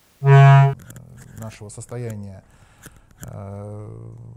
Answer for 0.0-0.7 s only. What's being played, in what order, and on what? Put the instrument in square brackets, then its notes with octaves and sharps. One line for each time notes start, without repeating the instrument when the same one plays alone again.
[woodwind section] C#3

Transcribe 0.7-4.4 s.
нашего состояния э,